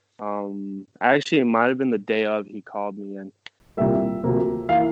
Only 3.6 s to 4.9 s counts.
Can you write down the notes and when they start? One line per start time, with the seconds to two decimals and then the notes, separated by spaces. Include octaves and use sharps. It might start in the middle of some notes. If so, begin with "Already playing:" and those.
3.77 C2 A#2 G3 A#3 E5
4.23 D2 C3 F3 A#3
4.69 E3 A#3 F5